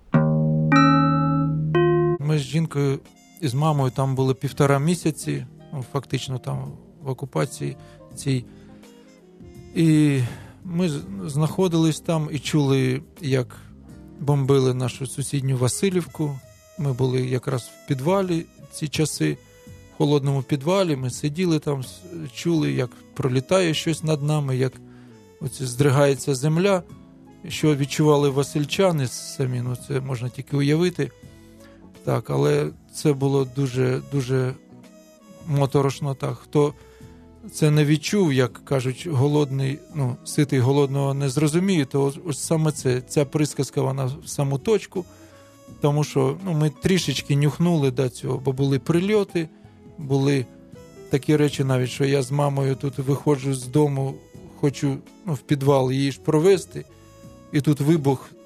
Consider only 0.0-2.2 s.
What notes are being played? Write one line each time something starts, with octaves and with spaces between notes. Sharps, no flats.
D#2
C#4 E6
F4